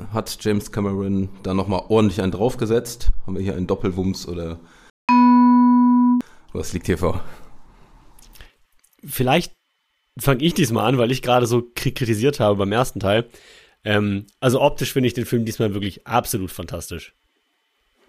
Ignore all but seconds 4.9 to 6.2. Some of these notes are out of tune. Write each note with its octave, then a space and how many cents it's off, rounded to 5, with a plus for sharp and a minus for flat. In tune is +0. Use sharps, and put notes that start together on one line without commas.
B3 -5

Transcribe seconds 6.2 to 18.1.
was liegt hier vor? Vielleicht fange ich diesmal an, weil ich gerade so kritisiert habe beim ersten Teil. Ähm, also optisch finde ich den Film diesmal wirklich absolut fantastisch.